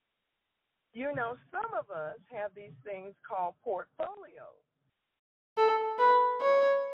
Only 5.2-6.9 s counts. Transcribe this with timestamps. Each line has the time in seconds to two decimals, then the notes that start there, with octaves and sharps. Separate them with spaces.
5.58 A4
5.99 B4
6.41 C#5